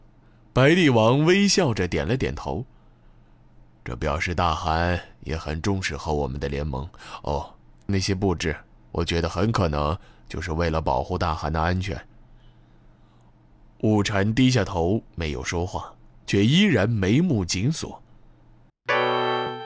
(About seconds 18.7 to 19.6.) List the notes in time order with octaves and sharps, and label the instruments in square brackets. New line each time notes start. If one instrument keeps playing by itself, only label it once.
[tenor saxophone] B2 [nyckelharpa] A4 G5 [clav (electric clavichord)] B4 C#5 D5